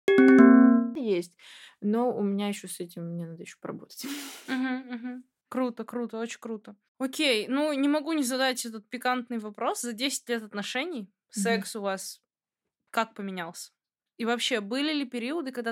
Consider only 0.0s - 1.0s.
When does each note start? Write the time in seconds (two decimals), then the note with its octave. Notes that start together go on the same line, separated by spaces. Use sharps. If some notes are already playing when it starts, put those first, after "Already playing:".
0.08 G4
0.18 C4
0.28 C4
0.39 A#3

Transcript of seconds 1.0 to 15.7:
есть, но у меня еще с этим мне надо еще поработать. Мгм. Круто, круто, очень круто. Окей, ну не могу не задать этот пикантный вопрос. За 10 лет отношений секс у вас как поменялся? И вообще, были ли периоды, когда